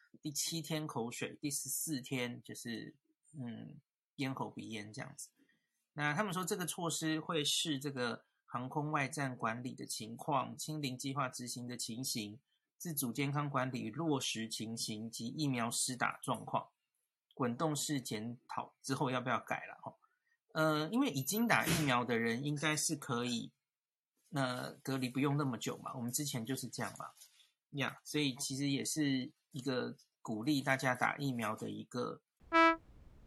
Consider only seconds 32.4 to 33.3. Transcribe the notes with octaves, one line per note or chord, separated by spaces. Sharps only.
E4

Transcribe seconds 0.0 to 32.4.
第七天口水，第十四天就是嗯咽喉鼻咽这样子。那他们说这个措施会视这个航空外站管理的情况、清零计划执行的情形。自主健康管理落实情形及疫苗施打状况，滚动式检讨之后要不要改了哈？呃，因为已经打疫苗的人应该是可以，那隔离不用那么久嘛。我们之前就是这样嘛，呀，所以其实也是一个鼓励大家打疫苗的一个